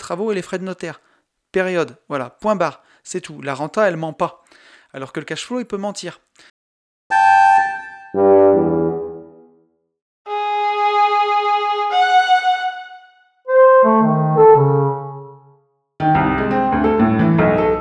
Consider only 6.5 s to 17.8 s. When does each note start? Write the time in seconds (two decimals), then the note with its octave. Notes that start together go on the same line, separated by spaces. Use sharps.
7.11 G5 A5
8.15 G2
8.54 E2
10.28 G#4
11.91 F#5
13.48 C5
13.84 A3
14.03 D#3
14.37 A4
14.56 C#3
16.00 D#3
16.15 C2
16.38 G#3
16.51 C4
16.72 D2
16.84 A4
17.00 A2
17.19 E3
17.38 B1
17.58 A4